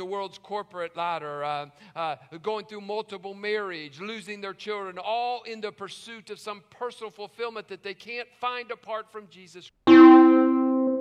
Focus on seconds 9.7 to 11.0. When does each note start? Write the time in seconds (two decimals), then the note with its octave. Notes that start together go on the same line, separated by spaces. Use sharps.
9.87 C4 E4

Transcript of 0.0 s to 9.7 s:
world's corporate ladder, uh, uh, going through multiple marriage, losing their children, all in the pursuit of some personal fulfillment that they can't find apart from Jesus